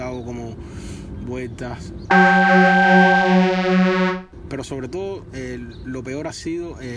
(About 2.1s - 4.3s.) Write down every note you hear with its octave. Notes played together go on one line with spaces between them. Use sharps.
F#3 G5